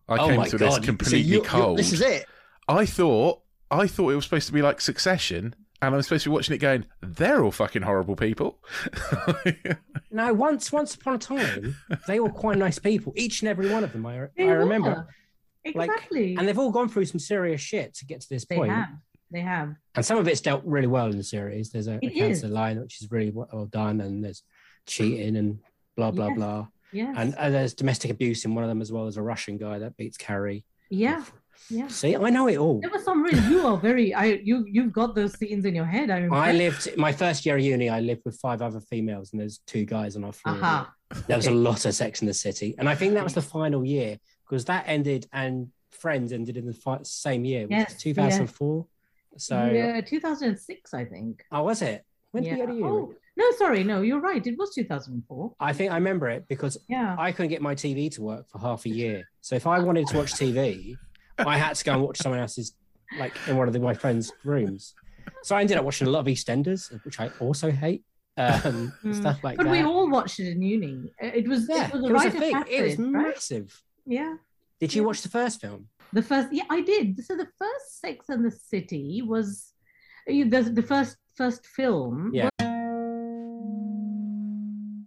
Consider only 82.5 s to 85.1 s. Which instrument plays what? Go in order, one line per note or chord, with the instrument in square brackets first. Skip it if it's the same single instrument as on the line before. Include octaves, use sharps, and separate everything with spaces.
[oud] A#3
[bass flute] G#3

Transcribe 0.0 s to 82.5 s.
I oh came to god! this So completely you- you- cold. This is it. I thought I thought it was supposed to be like Succession, and I'm supposed to be watching it going, they're all fucking horrible people. No, once once upon a time, they were quite nice people. Each and every one of them. I, I remember. were. Like, exactly and they've all gone through some serious shit to get to this they point. have they have And some of it's dealt really well in the series. There's a, a cancer is. line which is really well done, and there's cheating and blah blah Yes. blah. Yeah. And uh, there's domestic abuse in one of them as well as a Russian guy that beats Carrie. yeah yeah See, I know it all. there was some really you are very i you you've got those scenes in your head i'm I lived my first year of uni. I lived with five other females, and there's two guys on our floor. aha There was a lot of Sex in the City, and I think that was the final year because that ended and Friends ended in the fi- same year, which Yes, was 2004. So, yeah 2006 i think oh, was it? When did yeah. we go to uni? oh, no sorry no you're right it was 2004 I think I remember it because yeah I couldn't get my TV to work for half a year. So if I wanted to watch TV, I had to go and watch someone else's, like in one of the, my friends' rooms. So I ended up watching a lot of EastEnders, which I also hate, um, Mm. stuff like but that. But we all watched it in uni it was yeah, it was a it was a thing. It was passage, right? massive. yeah Did you Yeah. watch the first film? The first, yeah, I did. So the first Sex and the City was the the first first film Yeah.